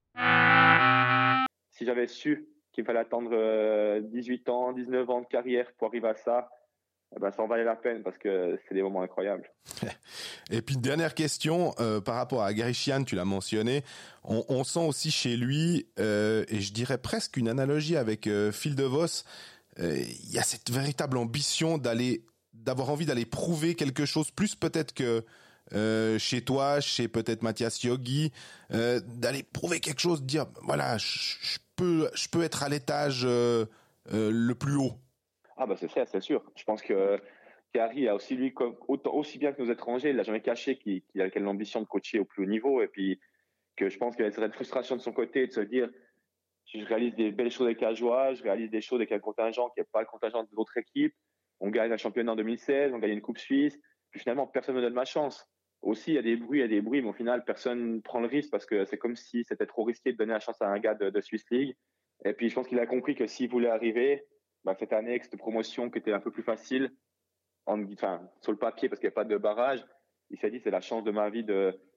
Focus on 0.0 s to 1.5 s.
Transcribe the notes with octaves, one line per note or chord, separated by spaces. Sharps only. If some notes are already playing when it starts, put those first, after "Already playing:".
A2 E3 B3
C4
B2 C4
C4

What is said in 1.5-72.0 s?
Si j'avais su qu'il fallait attendre 18 ans, 19 ans de carrière pour arriver à ça, eh ben, ça en valait la peine parce que c'est des moments incroyables. Et puis dernière question euh, par rapport à Garichian, tu l'as mentionné, on, sent aussi chez lui euh, et je dirais presque une analogie avec euh, Phil DeVos. Euh, il y a cette véritable ambition d'aller, d'avoir envie d'aller prouver quelque chose plus peut-être que euh, chez toi, chez peut-être Mathias Yogi, euh, d'aller prouver quelque chose, dire voilà, je peux, je peux être à l'étage le plus haut. Ah bah c'est ça, c'est sûr. Je pense que Kari a aussi lui comme aussi bien que nos étrangers, il n'a jamais caché qu'il qu a l'ambition de coacher au plus haut niveau et puis que je pense qu'il y a une frustration de son côté de se dire je réalise des belles choses avec Ajoie, je réalise des choses avec un contingent qui n'est pas le contingent de l'autre équipe. On gagne un championnat en 2016, on gagne une coupe suisse, puis finalement personne ne me donne ma chance. Aussi, il y a des bruits, il y a des bruits, mais au final, personne ne prend le risque parce que c'est comme si c'était trop risqué de donner la chance à un gars de, de Swiss League. Et puis, je pense qu'il a compris que s'il voulait arriver, bah, cette année, avec cette promotion qui était un peu plus facile, en, enfin, sur le papier, parce qu'il n'y a pas de barrage, il s'est dit, c'est la chance de ma vie de,